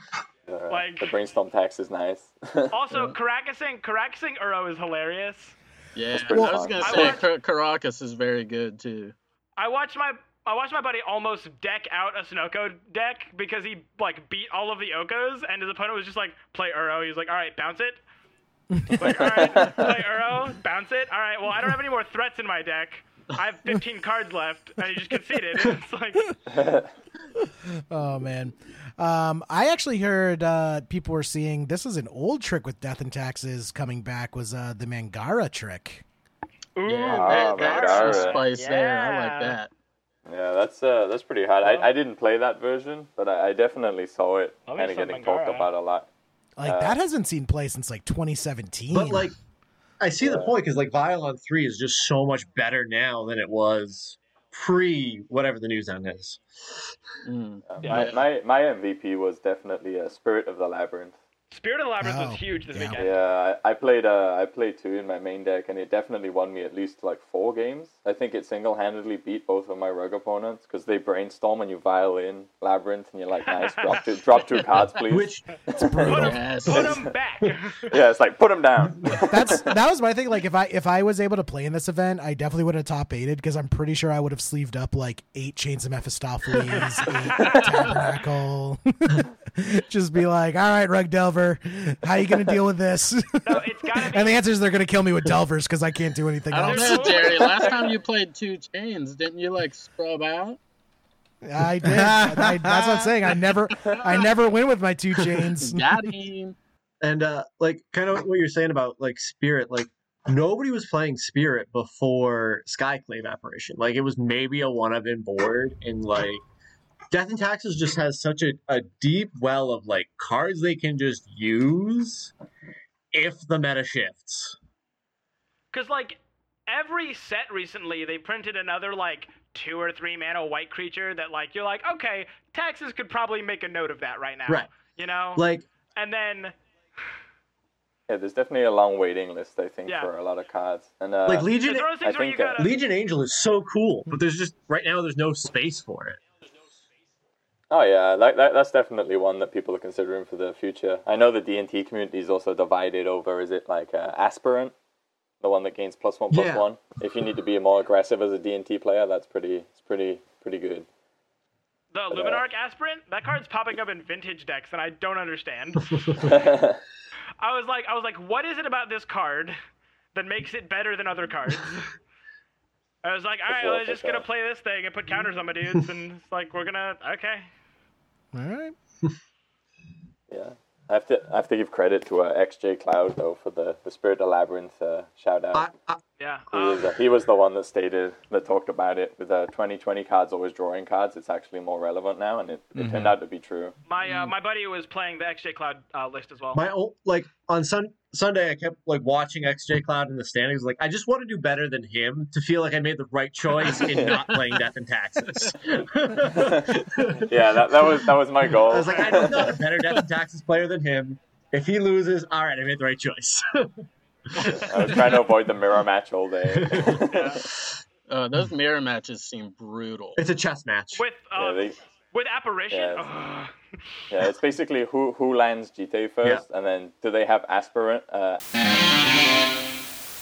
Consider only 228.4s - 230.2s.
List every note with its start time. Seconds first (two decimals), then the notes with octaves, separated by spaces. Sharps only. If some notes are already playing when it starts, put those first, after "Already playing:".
228.55 A#2
228.64 G#2
228.73 G3
228.79 F3
228.92 D3
229.06 C3
229.16 D3
229.25 C3